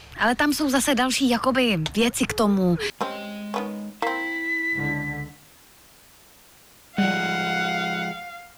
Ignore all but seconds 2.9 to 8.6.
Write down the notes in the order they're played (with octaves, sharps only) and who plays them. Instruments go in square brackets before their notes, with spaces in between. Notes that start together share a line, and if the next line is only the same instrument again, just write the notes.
[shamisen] G3 C4 C#4 [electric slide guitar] G#3 D#5
[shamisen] D#3 B3 C#4
[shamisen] A#3 C4 [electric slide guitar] E4 [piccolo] B6
[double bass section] C#2 D3
[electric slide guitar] F3 G#3 [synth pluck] G3 [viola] F5 [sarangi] F#5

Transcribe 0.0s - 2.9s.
Ale tam jsou zase další jakoby věci k tomu.